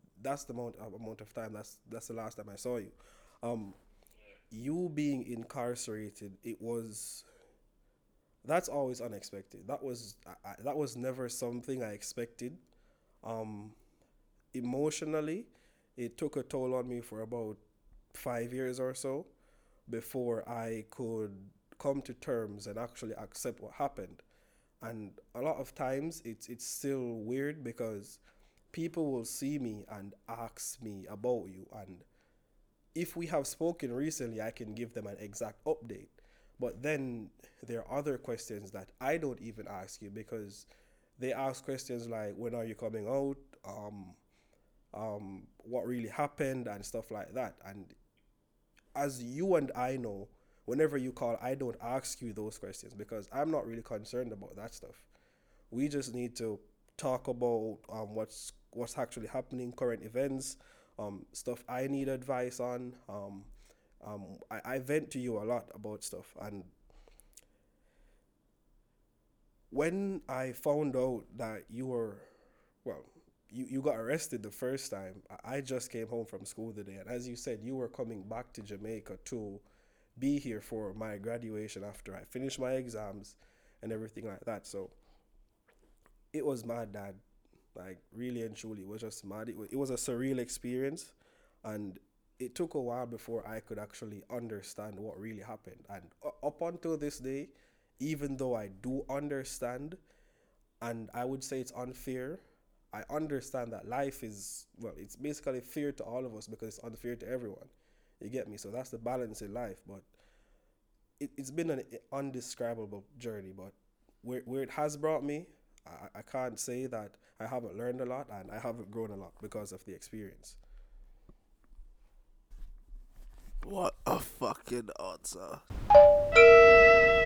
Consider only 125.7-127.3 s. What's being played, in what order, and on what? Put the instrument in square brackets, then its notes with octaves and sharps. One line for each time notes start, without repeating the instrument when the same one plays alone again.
[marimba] D5 G#5
[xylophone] A#4 E6 D7 [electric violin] E5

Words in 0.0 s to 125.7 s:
that's the amount amount of time. That's that's the last time I saw you. Um, you being incarcerated, it was. That's always unexpected. That was I, that was never something I expected. Um, emotionally, it took a toll on me for about five years or so before I could come to terms and actually accept what happened. And a lot of times it's it's still weird because people will see me and ask me about you and if we have spoken recently I can give them an exact update. But then there are other questions that I don't even ask you because they ask questions like when are you coming out? Um um what really happened and stuff like that. And as you and I know, whenever you call, I don't ask you those questions because I'm not really concerned about that stuff. We just need to talk about um, what's what's actually happening, current events, um, stuff I need advice on. Um, um, I, I vent to you a lot about stuff, and when I found out that you were, well, you, you got arrested the first time. I just came home from school today, and as you said, you were coming back to Jamaica to be here for my graduation after I finished my exams and everything like that. So it was mad, Dad. Like really and truly, it was just mad. It was, it was a surreal experience, and it took a while before I could actually understand what really happened. And up until this day, even though I do understand, and I would say it's unfair I understand that life is well, it's basically fair to all of us because it's unfair to everyone. You get me? So that's the balance in life. But it, it's been an undescribable journey. But where where it has brought me, I, I can't say that I haven't learned a lot and I haven't grown a lot because of the experience. What a fucking answer.